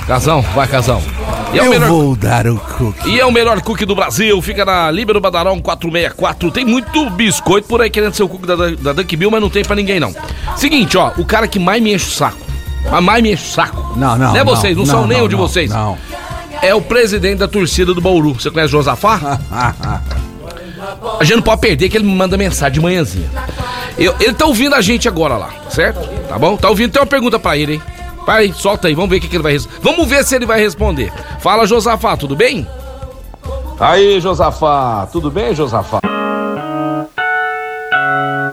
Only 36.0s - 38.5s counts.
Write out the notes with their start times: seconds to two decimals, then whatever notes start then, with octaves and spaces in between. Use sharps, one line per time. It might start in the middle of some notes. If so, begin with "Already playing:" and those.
36.04 G#3 A#3 C#4 D#5
36.56 D3 D#4
37.18 A4 F#5
37.92 C#3 E5 F#5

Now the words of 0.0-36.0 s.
Casão, vai Casão. E é, o Eu melhor, vou dar o cookie. e é o melhor cookie do Brasil. Fica na Líbero Badarão 464. Tem muito biscoito por aí querendo ser o cookie da, da Dunk Bill, mas não tem pra ninguém não. Seguinte, ó. O cara que mais me enche o saco. Mas mais me enche o saco. Não, não. Não é vocês, não, são nem não, o de não, vocês. Não. É o presidente da torcida do Bauru. Você conhece o Josafá? A gente não pode perder que ele me manda mensagem de manhãzinha. Eu- ele tá ouvindo a gente agora lá, certo? Tá bom? Tá ouvindo? Tem uma pergunta pra ele, hein? Pai, solta aí, vamos ver o que, que ele vai responder. Vamos ver se ele vai responder. Fala, Josafá, tudo bem? Aí, Josafá, tudo bem, Josafá?